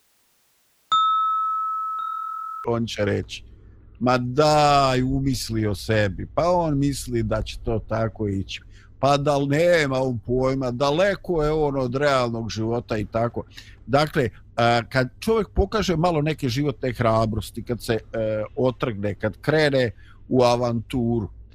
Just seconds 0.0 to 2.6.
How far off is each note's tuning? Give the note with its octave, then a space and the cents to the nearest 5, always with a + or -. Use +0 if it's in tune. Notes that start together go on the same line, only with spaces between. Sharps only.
E6 -30
E6 +25